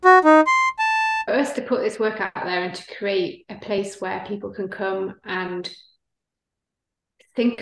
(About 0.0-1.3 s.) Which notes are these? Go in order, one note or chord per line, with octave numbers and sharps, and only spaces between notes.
F#4
D#4
C6
A5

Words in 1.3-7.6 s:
us to put this work out there and to create a place where people can come and think